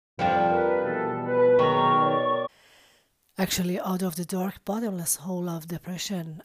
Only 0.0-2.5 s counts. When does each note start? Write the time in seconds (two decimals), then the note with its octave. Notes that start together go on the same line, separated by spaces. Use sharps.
0.19 F2 F3 G3 D4
0.52 A#4 B4
0.84 B2 E3 E4 A4
1.25 B4
1.59 D#3 F#3 G#4 A#5 C#6
1.98 A#4 C#5 D5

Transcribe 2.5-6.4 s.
Actually, out of the dark, bottomless hole of depression